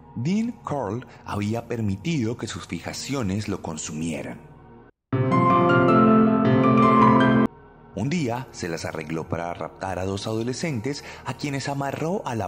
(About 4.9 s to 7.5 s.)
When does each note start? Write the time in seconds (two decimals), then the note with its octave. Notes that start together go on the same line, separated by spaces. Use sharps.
5.13 C3
5.31 F3 C6
5.50 F3 D6
5.69 C3 F6
5.88 A3 E6
6.07 A3
6.26 A3
6.45 C3
6.63 A3 D6
6.78 D6
6.82 A3 C6
7.01 C3 B5
7.20 A3 G6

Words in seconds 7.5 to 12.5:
Un día se las arregló para raptar a dos adolescentes a quienes amarró a la